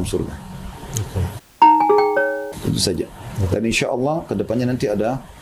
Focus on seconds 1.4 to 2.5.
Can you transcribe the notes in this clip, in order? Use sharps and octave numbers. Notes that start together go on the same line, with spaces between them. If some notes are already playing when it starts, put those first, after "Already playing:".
D#4 A#5
G#5
G#4
G5
C#5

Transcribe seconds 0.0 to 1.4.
surga. Oke.